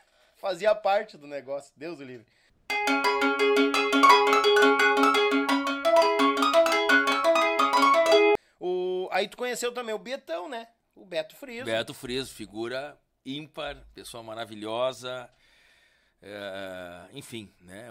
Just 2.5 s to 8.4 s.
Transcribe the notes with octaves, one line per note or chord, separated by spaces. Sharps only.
G#4
C#4
G#4 B5
C#4
G#4
C#4
G#4 E6
C#4
C#6
G#4 B5
C#4
E6
G#4
F#6
C#4
G#4 F#6
C#4
E6
G#4
C#4
C#4 B5
C#4
E4
B5
G#4
C#4 C#6
C#4
D#6
E4
E6
G#4
C#4 F#6
C#4 E6
E4
D#6
G#4
C#4 D#6
B5
C#4
C#6
E4
E5
G#4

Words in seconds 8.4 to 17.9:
O... Aí tu conheceu também o Betão, né? O Beto Friso. Beto Friso, figura ímpar, pessoa maravilhosa, é, enfim, né?